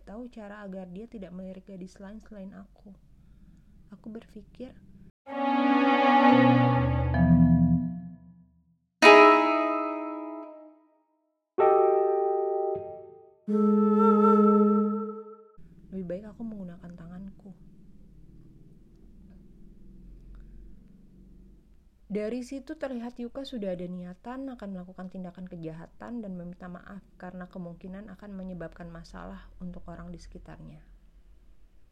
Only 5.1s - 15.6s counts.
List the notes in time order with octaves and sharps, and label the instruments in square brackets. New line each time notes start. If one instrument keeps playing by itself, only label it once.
[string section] B3 C#4 D4
[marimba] B2 C5
D#2
E3 F3 B3
[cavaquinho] D#4 E4 G#4 E5
[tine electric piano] F#4 G4 A4 D#5 G5
[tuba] G#3 [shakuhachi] A4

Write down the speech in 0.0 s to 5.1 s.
tahu cara agar dia tidak melirik gadis lain selain aku aku berpikir